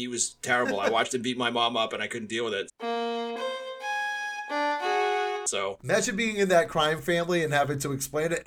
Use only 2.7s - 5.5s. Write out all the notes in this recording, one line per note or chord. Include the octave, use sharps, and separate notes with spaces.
A#3
C5
G#5
D4
F#4 G#4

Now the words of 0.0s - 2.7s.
He was terrible. I watched him beat my mom up, and I couldn't deal with it.